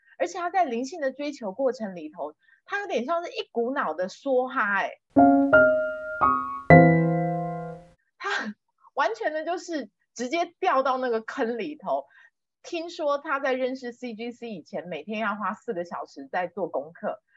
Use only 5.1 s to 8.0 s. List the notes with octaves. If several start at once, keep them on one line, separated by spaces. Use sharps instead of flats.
C#4 F5
D#5 F6
C#6 D#6
E3 C5 F5 B6